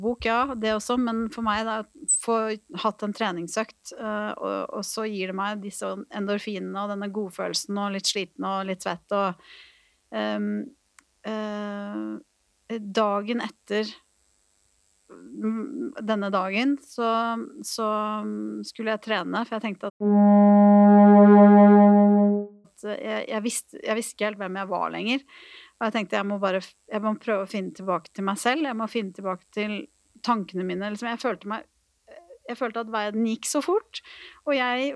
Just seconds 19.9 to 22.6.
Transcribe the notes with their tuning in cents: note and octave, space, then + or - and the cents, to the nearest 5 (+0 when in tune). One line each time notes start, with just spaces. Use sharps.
G#3 -25